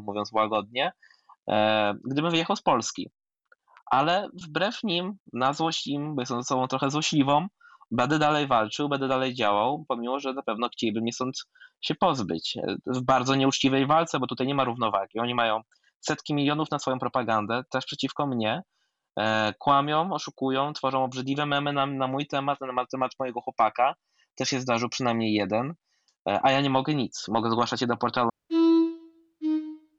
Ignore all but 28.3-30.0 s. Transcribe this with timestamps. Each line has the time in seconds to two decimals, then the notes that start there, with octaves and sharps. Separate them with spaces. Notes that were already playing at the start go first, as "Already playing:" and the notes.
28.51 E4
29.41 D#4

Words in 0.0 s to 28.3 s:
mówiąc łagodnie, e, gdybym wyjechał z Polski. Ale wbrew nim, na złość im, bo jestem osobą trochę złośliwą, będę dalej walczył, będę dalej działał, pomimo, że na pewno chcieliby mnie stąd się pozbyć. E, w bardzo nieuczciwej walce, bo tutaj nie ma równowagi. Oni mają setki milionów na swoją propagandę, też przeciwko mnie. Kłamią, oszukują, tworzą obrzydliwe memy na, na mój temat, na temat mojego chłopaka. Też się zdarzył przynajmniej jeden. E, a ja nie mogę nic. Mogę zgłaszać się do portalu